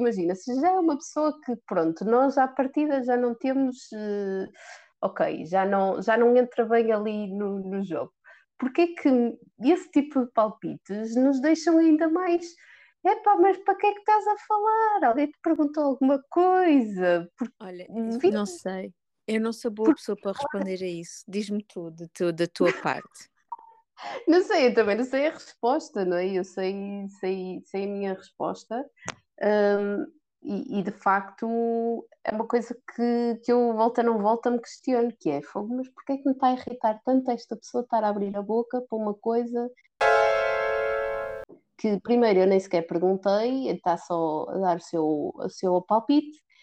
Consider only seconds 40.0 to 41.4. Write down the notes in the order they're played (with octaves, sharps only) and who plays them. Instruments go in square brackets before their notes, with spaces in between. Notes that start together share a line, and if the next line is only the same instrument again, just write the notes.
[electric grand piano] A4 C5 C#5 E5 F5 G#5